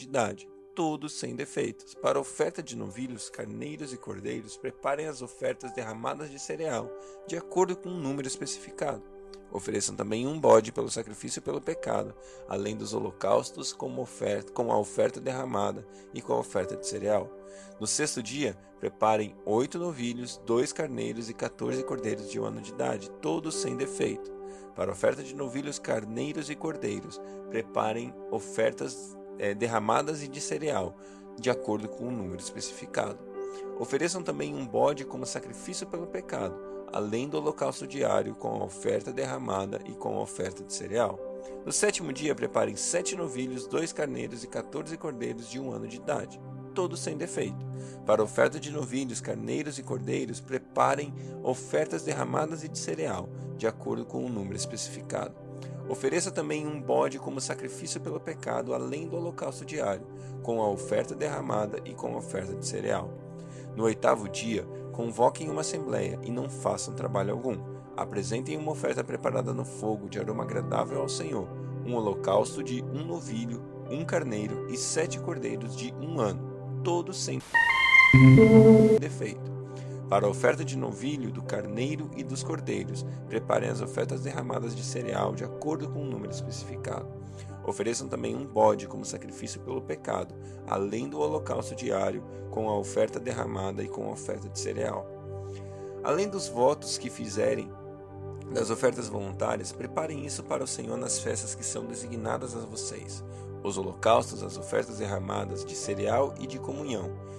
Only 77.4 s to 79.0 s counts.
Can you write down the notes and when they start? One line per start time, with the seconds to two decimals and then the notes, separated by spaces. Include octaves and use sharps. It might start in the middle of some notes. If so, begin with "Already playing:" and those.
77.54 A#5
77.69 C6
78.14 C3
78.38 A3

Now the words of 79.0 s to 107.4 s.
defeito. Para a oferta de novilho, do carneiro e dos cordeiros, preparem as ofertas derramadas de cereal de acordo com o número especificado. Ofereçam também um bode como sacrifício pelo pecado, além do holocausto diário, com a oferta derramada e com a oferta de cereal. Além dos votos que fizerem das ofertas voluntárias, preparem isso para o Senhor nas festas que são designadas a vocês, os holocaustos, as ofertas derramadas de cereal e de comunhão.